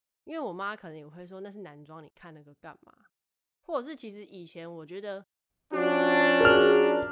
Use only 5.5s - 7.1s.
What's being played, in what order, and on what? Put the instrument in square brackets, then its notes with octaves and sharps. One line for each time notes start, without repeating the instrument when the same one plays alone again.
[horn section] F3 C#4 D4 [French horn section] F#4
[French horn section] F#4 G#4 [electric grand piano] A#4 F6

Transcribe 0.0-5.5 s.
因为我妈可能也会说那是男装，你看那个干嘛？或者是其实以前我觉得